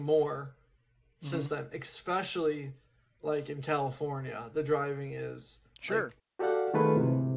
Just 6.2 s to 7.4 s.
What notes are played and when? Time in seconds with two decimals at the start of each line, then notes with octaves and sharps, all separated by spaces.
6.39 F#4 G4 A4 D5 F5 F#5
6.74 D#3 A3 F4 G#4 A4 B4
6.95 D2 G#2 C3 E3